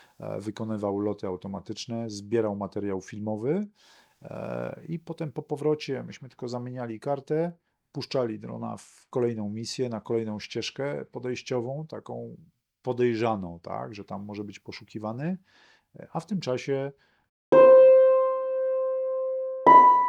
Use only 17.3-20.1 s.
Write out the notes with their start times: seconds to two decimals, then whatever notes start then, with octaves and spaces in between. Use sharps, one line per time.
17.52 C5
19.67 B5